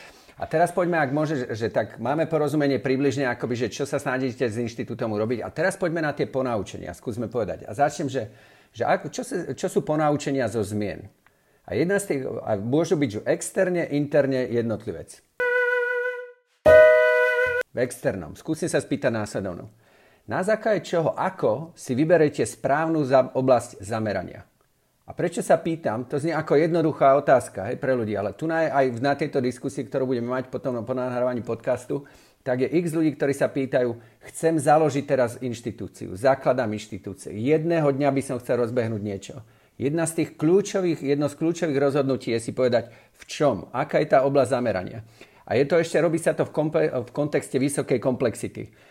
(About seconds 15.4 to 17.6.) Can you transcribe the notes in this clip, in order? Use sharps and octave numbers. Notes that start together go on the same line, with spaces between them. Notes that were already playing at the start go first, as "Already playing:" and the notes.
Already playing: B4
B4 D#5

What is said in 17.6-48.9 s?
v externom. Skúsim sa spýtať následovnú. Na základe čoho, ako si vyberete správnu oblasť zamerania? A prečo sa pýtam, to znie ako jednoduchá otázka hej, pre ľudí, ale tu na, aj na tejto diskusii, ktorú budeme mať potom po nahrávaní podcastu, tak je x ľudí, ktorí sa pýtajú, chcem založiť teraz inštitúciu, zakladám inštitúciu, jedného dňa by som chcel rozbehnúť niečo. Jedna z tých kľúčových, jedno z kľúčových rozhodnutí je si povedať, v čom, aká je tá oblasť zamerania. A je to ešte, robí sa to v, komple- v kontexte vysokej komplexity.